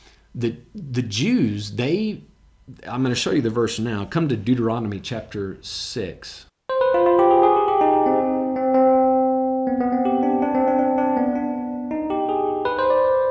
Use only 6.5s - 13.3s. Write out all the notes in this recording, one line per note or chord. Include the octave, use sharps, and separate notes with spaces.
C5
B4
F4
F4
G4
G#4
G#4
G4
G4
D#4
C4
C4
C4
B3
B3
C4
G4
D4
D4
C4
D4
D4
D4
B3
D4
D#4
G4
G#4
B4
C5
D5